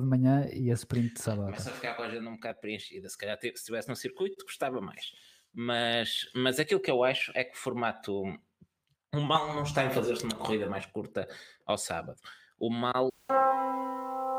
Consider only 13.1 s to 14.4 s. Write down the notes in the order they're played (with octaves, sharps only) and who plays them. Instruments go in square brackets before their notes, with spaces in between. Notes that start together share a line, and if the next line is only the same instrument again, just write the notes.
[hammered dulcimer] C4 B4